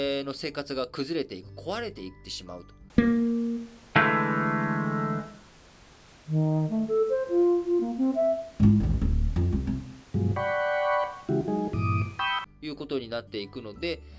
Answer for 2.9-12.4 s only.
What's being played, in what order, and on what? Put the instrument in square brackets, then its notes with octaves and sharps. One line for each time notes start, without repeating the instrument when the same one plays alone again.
[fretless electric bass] A#3
[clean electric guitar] D3 E3 G#3 A3
[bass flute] D#3
A3
A4
C5
F4
F4
A#3
C4
E5
[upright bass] G#2 E4
A1 D#2
D1
F2
C2
C3
[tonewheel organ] G2 B2 F3 F#3 G#3
D5 F#5 G5 B5 C#6
C#3 E3 G#3 E4 F#4 G4
F#3 G#3 D#4 G#4
G2 A#2 E3 D6 D#6
G5 B5 C#6 D#6 E6 G6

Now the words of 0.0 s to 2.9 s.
の生活が崩れていく、壊れていってしまうと